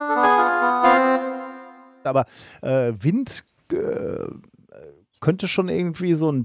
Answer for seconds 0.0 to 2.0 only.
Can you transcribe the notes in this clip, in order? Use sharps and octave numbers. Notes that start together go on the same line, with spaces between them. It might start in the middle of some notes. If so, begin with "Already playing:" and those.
Already playing: D4
A4
B3
G#4 G#5
F4
B3
C4 F4 F5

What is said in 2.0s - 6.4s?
aber äh, Wind äh, könnte schon irgendwie so ein